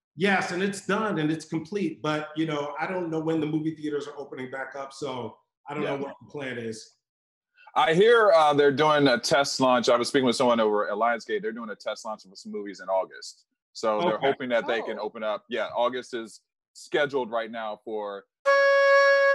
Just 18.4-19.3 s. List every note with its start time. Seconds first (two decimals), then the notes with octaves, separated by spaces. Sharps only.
18.46 C#5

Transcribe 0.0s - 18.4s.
Yes, and it's done and it's complete. But you know, I don't know when the movie theaters are opening back up, so I don't yeah. know what the plan is. I hear uh, they're doing a test launch. I was speaking with someone over at Lionsgate. They're doing a test launch of some movies in August. So okay. they're hoping that they can oh. open up. Yeah, August is scheduled right now for